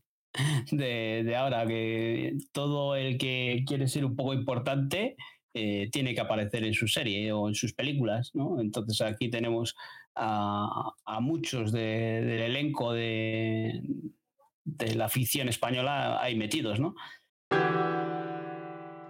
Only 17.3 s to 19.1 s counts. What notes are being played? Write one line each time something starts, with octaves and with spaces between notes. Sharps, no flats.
D3 E3 F#4 G4 G6 G#6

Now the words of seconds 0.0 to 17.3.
de, ahora, que todo el que quiere ser un poco importante eh, tiene que aparecer en su serie o en sus películas, ¿no? Entonces aquí tenemos a, muchos de- del elenco de, de la ficción española ahí metidos, ¿no?